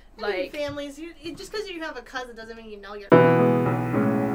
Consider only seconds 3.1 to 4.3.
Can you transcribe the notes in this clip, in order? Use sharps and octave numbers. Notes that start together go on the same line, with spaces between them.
B2 E3
G#3 B3
B1
A2 G#3 C#4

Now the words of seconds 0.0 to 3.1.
Like families, you, it- just because you have a cousin doesn't mean you know your